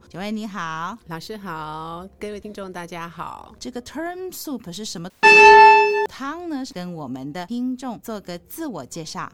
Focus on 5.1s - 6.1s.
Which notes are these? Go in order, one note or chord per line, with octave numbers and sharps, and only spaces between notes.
G#4 A5